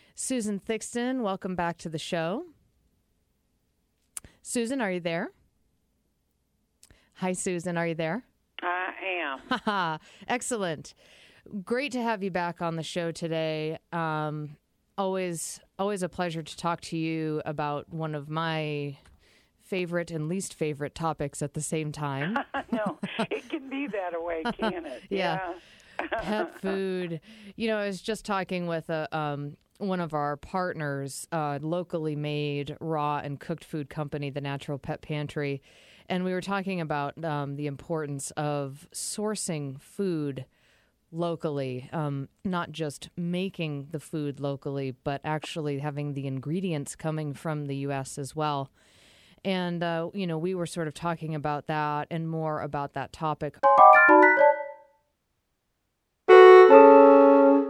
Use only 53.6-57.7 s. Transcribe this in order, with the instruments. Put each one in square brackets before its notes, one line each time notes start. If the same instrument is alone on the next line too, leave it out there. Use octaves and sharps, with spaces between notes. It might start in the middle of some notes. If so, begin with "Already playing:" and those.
[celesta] C#5 G#5 C6
D#5 F#5 G5 B5 D6
C6 F6 A6 D7
D#4 F#4 D5 A5 B5
A#5 F#6 B6
C#5 D5 A5
[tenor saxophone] F#4 [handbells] A4 B4
[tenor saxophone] C#4 [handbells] G#4 A4 A5